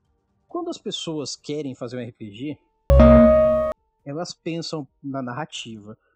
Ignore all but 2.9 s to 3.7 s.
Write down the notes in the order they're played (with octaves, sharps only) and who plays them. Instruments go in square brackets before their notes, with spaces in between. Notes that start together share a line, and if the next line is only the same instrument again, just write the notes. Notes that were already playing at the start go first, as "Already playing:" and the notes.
Already playing: [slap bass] C2 [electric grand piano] C#5
[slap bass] A#3 [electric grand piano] D#5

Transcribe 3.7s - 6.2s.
elas pensam na narrativa,